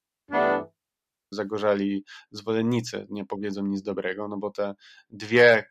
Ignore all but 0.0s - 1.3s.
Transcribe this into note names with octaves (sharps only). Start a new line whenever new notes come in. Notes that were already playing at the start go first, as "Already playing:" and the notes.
G2 E3 A3 B3 D4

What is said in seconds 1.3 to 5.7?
zagorzali zwolennicy nie powiedzą nic dobrego, no bo te dwie